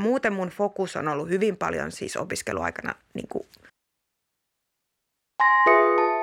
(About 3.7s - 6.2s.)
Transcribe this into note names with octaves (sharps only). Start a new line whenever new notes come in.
G#5 C6 A#6
F4 G#4 B4 E5 D#6 C#7
A5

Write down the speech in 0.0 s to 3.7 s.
Muuten mun fokus on ollut hyvin paljon siis opiskeluaikana niin kuin